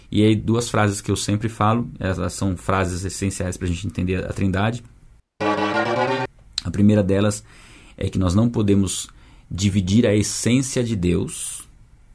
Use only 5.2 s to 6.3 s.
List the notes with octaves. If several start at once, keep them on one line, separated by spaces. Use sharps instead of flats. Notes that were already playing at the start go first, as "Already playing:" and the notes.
G2
G2
G#2
A2
A#2
B2